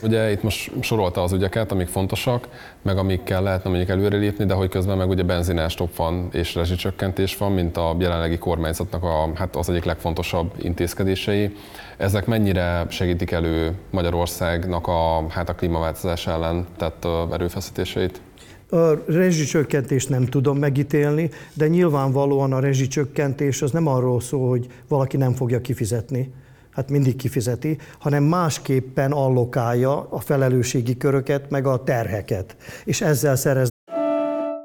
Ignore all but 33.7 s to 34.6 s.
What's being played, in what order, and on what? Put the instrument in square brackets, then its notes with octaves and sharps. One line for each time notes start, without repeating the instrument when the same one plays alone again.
[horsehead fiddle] D4 E5